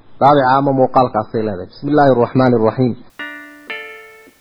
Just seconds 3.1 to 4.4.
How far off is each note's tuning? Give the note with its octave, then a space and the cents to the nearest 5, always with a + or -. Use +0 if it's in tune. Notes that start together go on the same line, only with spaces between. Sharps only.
D4 +0 E5 +5 A#5 +20
A4 +0 D5 +20 F5 +0